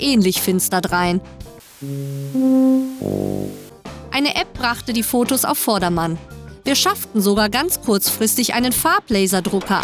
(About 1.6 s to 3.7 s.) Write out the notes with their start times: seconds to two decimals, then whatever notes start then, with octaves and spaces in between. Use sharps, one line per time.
1.82 C#3
2.34 C4
3.00 G1